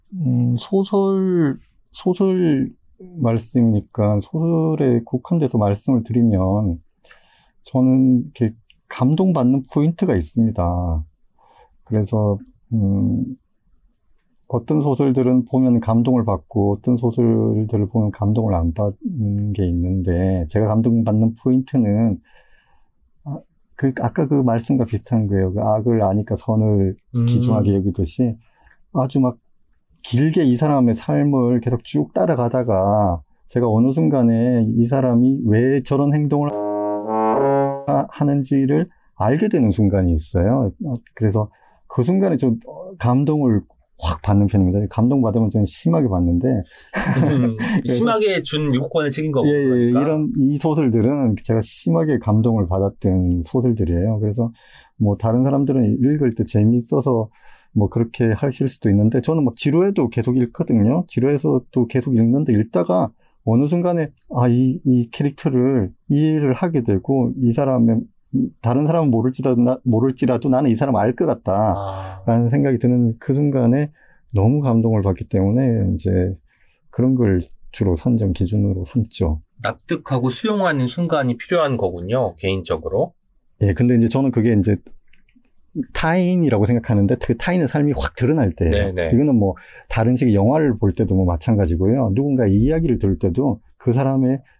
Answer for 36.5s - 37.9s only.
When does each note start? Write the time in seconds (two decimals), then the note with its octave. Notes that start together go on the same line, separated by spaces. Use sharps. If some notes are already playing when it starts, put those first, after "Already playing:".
Already playing: G#2
37.03 A2
37.34 C#3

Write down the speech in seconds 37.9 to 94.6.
하- 하는지를 알게 되는 순간이 있어요. 어, 그래서 그 순간에 좀 어, 감동을 확 받는 편입니다. 감동 받으면 저는 심하게 받는데 음, 심하게 준 7권의 책인 거고. 예, 예, 그러니까. 이런 이 소설들은 제가 심하게 감동을 받았던 소설들이에요. 그래서 뭐 다른 사람들은 읽을 때 재미있어서 뭐 그렇게 하실 수도 있는데 저는 막 지루해도 계속 읽거든요. 지루해서 또 계속 읽는데 읽다가 어느 순간에 아, 이, 이 캐릭터를 이해를 하게 되고 이 사람의 다른 사람은 모를지라도, 나- 모를지라도 나는 이 사람 알 것 같다. 아, 라는 생각이 드는 그 순간에 너무 감동을 받기 때문에 이제 그런 걸 주로 선정 기준으로 삼죠. 납득하고 수용하는 순간이 필요한 거군요, 개인적으로. 예, 근데 이제 저는 그게 이제 타인이라고 생각하는데 그 타인의 삶이 확 드러날 때 네네. 이거는 뭐 다른 식의 영화를 볼 때도 뭐 마찬가지고요. 누군가의 이야기를 들을 때도 그 사람의